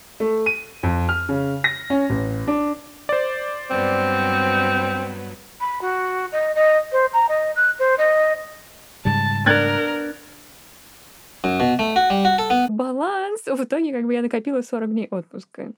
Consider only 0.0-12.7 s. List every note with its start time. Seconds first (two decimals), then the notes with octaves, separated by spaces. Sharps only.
0.20 A3
0.46 D#7
0.83 F2
1.09 F6
1.29 C#3
1.64 A#6
1.90 C#4
2.10 A1
2.47 D4
3.09 C5 D5
3.71 G2 F#3 B3 C4
5.60 B5
5.81 F#4
6.32 D#5
6.55 D#5
6.92 C5
7.13 A#5
7.28 D#5
7.55 F#6
7.79 C5
7.97 D#5
9.05 G#2 C#3 G3 A5
9.46 B3 D4 A#4 F#6 G#6 A6
11.44 F#2
11.60 B2
11.79 A3
11.96 F#4
12.10 G3
12.25 F#4
12.38 A4
12.50 B3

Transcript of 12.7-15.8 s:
баланс. В итоге как бы я накопила 40 дней отпуска.